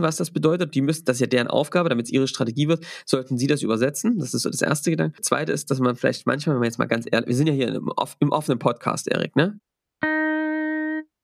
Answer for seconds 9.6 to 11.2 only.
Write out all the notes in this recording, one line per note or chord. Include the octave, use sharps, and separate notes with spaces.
D#4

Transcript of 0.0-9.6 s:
was das bedeutet. Die müssen, das ist ja deren Aufgabe, damit es ihre Strategie wird, sollten sie das übersetzen. Das ist so das erste Gedanke. Zweite ist, dass man vielleicht manchmal, wenn man jetzt mal ganz ehrlich, wir sind ja hier im, im offenen Podcast, Erik, ne?